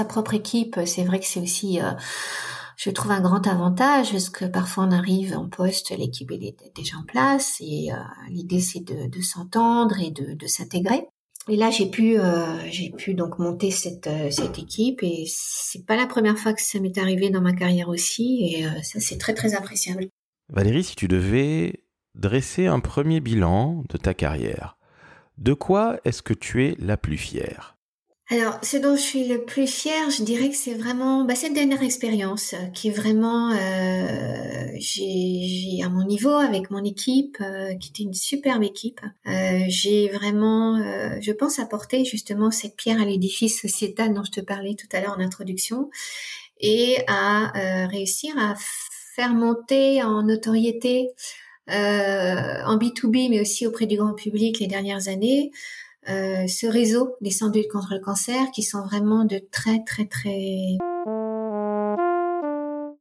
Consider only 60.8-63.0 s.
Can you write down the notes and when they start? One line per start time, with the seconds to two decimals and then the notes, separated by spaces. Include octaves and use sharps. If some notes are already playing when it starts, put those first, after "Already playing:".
Already playing: F4
61.06 A3
61.51 G#3
61.97 F4
62.42 D4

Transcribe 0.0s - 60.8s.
propre équipe, c'est vrai que c'est aussi, euh, je trouve un grand avantage parce que parfois on arrive en poste, l'équipe est déjà en place et euh, l'idée c'est de, de s'entendre et de, de s'intégrer. Et là, j'ai pu, euh, j'ai pu donc monter cette cette équipe et c'est pas la première fois que ça m'est arrivé dans ma carrière aussi et euh, ça c'est très très appréciable. Valérie, si tu devais dresser un premier bilan de ta carrière, de quoi est-ce que tu es la plus fière? Alors, ce dont je suis le plus fière, je dirais que c'est vraiment bah, cette dernière expérience euh, qui est vraiment, euh, j'ai à mon niveau avec mon équipe, euh, qui était une superbe équipe. J'ai vraiment, je pense, apporter justement cette pierre à l'édifice sociétal dont je te parlais tout à l'heure en introduction, et à réussir à faire monter en notoriété en B2B, mais aussi auprès du grand public les dernières années. Euh, ce réseau des lutte contre le cancer qui sont vraiment de très très très